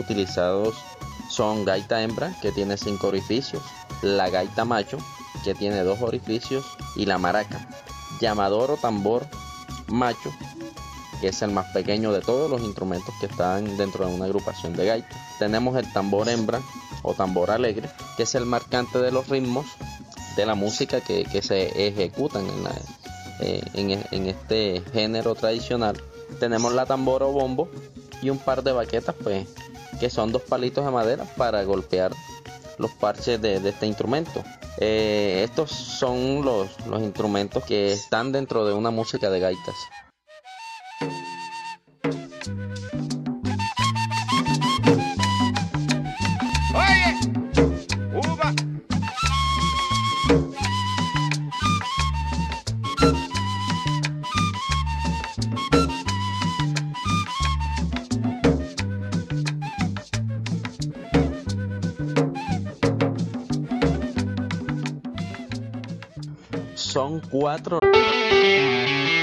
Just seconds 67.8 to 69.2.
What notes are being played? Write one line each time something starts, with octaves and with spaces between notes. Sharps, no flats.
G4
B3 A4
A3
B3
A3
B3 G4
G3
C#3
B2
C#3
E3